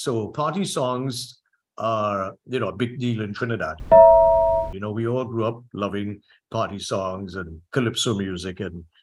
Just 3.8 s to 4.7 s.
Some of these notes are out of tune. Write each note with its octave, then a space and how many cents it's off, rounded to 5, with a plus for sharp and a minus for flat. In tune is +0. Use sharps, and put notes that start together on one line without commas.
C#5 +0 E5 +0 A#5 +15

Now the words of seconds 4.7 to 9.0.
You know, we all grew up loving party songs and calypso music and